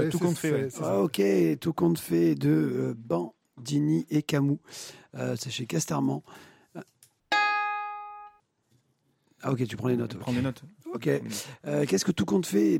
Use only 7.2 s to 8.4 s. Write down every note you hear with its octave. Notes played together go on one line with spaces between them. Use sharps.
G#4